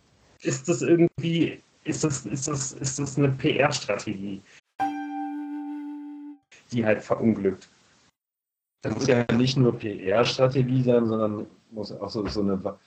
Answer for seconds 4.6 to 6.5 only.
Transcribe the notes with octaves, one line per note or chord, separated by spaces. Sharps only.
D4 G5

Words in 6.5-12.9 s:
die halt verunglückt? Das muss ja nicht nur PR-Strategie sein, sondern muss auch so, so eine